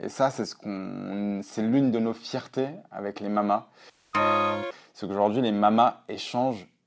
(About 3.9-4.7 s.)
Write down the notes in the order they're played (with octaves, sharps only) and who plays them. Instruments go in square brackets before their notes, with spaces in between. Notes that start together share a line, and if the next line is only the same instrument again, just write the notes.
[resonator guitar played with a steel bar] G#2 [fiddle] F4 C#5 [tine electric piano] D#5 A5 C6 [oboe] D#6